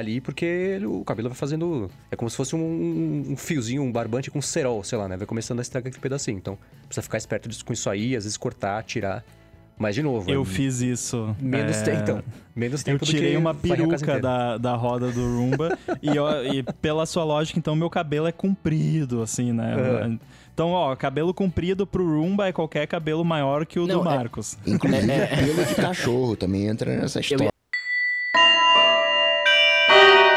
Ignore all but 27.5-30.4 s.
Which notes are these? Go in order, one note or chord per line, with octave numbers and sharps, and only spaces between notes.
B6
E4 A#6 F7
D5 E5
G6 D7 F#7
F#4 G4 D#5 E5 A#5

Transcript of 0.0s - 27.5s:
ali, porque o cabelo vai fazendo, é como se fosse um, um fiozinho, um barbante com cerol, sei lá, né? Vai começando a estragar aquele pedacinho. Então, precisa ficar esperto disso, com isso aí, às vezes cortar, tirar. Mas, de novo... Eu é fiz isso. Menos é, tempo, então. Menos Eu tempo que tirei uma peruca da, da roda do Roomba e, ó, e pela sua lógica, então, meu cabelo é comprido, assim, né? Então, ó, cabelo comprido pro Roomba é qualquer cabelo maior que o Não, do é- Marcos. Inclusive, pelo de cachorro também entra nessa Eu, história.